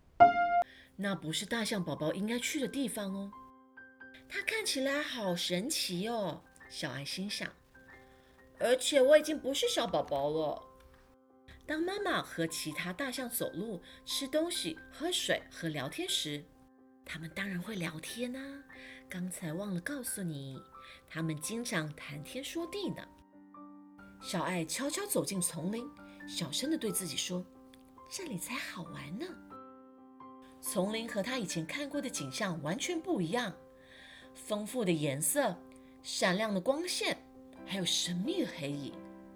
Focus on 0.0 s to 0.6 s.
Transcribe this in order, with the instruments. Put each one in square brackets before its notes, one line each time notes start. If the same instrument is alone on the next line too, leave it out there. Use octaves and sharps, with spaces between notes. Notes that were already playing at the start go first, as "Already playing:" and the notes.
[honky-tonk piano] F5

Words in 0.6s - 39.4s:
那不是大象宝宝应该去的地方哦。它看起来好神奇哦，小爱心想。而且我已经不是小宝宝了。当妈妈和其他大象走路、吃东西、喝水和聊天时，他们当然会聊天呐。刚才忘了告诉你，他们经常谈天说地呢。小爱悄悄走进丛林，小声地对自己说：“这里才好玩呢。”丛林和他以前看过的景象完全不一样，丰富的颜色、闪亮的光线，还有神秘的黑影。